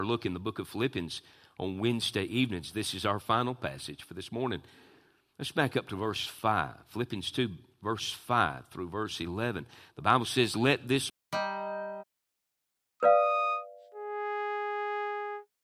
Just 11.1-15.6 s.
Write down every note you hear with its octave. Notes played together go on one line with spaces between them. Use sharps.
G3 D#5 G5 A#5
B4 D5 F5 D#6
G#4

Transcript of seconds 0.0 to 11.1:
look in the book of Philippians on Wednesday evenings. This is our final passage for this morning. Let's back up to verse 5. Philippians 2, verse 5 through verse 11. The Bible says, Let this